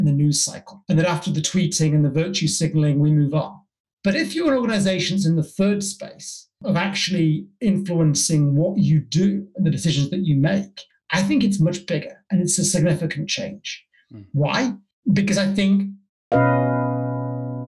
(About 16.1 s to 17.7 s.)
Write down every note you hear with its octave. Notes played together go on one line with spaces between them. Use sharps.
B2 C#4 B4 D#5 F5